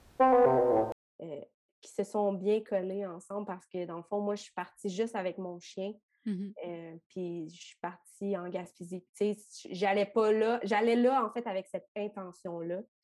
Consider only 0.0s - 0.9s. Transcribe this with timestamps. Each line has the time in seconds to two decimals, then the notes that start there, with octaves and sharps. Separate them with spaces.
0.20 C4
0.33 B3
0.46 C3
0.59 B2
0.72 A2